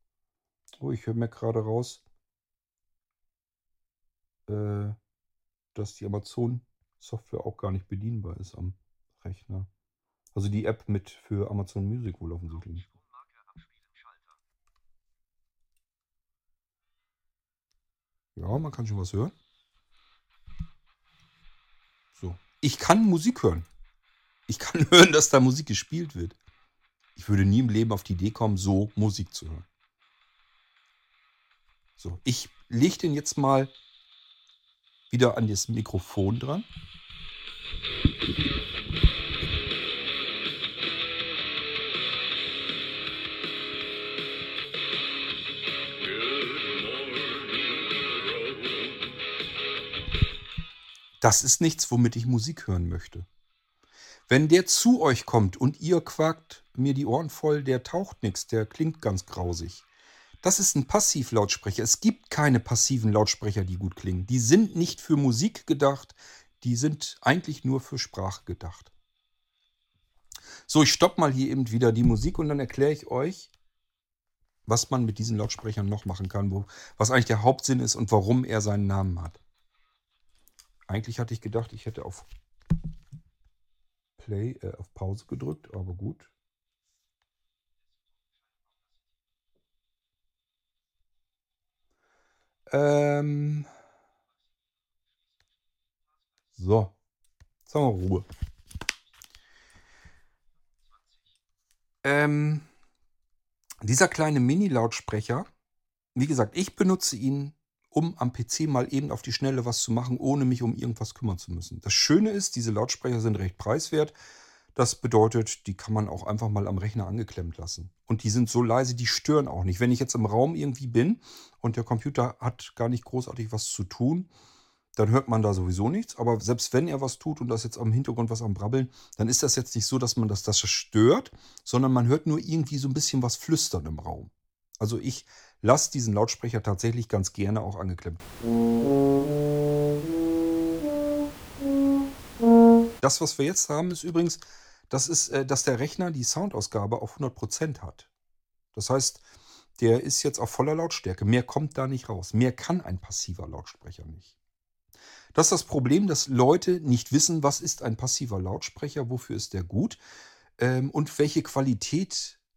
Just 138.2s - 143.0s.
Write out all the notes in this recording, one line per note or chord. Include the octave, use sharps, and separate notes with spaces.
A#2
C#3
D3
E3
D4
C#4
A#3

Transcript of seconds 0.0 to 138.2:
Oh, ich höre mir gerade raus, äh, dass die Amazon-Software auch gar nicht bedienbar ist am Rechner. Also die App mit für Amazon Music wohl offensichtlich. Ja, man kann schon was hören. So. Ich kann Musik hören. Ich kann hören, dass da Musik gespielt wird. Ich würde nie im Leben auf die Idee kommen, so Musik zu hören. So, ich lege den jetzt mal wieder an das Mikrofon dran. Das ist nichts, womit ich Musik hören möchte. Wenn der zu euch kommt und ihr quakt mir die Ohren voll, der taucht nichts, der klingt ganz grausig. Das ist ein Passivlautsprecher. Es gibt keine passiven Lautsprecher, die gut klingen. Die sind nicht für Musik gedacht, die sind eigentlich nur für Sprache gedacht. So, ich stopp mal hier eben wieder die Musik und dann erkläre ich euch, was man mit diesen Lautsprechern noch machen kann, wo, was eigentlich der Hauptsinn ist und warum er seinen Namen hat. Eigentlich hatte ich gedacht, ich hätte auf Play, äh, auf Pause gedrückt, aber gut. Ähm. So. Jetzt haben wir Ruhe. Ähm, dieser kleine Mini-Lautsprecher, wie gesagt, ich benutze ihn, um am PC mal eben auf die Schnelle was zu machen, ohne mich um irgendwas kümmern zu müssen. Das Schöne ist, diese Lautsprecher sind recht preiswert. Das bedeutet, die kann man auch einfach mal am Rechner angeklemmt lassen. Und die sind so leise, die stören auch nicht. Wenn ich jetzt im Raum irgendwie bin und der Computer hat gar nicht großartig was zu tun, dann hört man da sowieso nichts. Aber selbst wenn er was tut und das jetzt am Hintergrund was am Brabbeln, dann ist das jetzt nicht so, dass man das, das stört, sondern man hört nur irgendwie so ein bisschen was flüstern im Raum. Also ich lasse diesen Lautsprecher tatsächlich ganz gerne auch angeklemmt.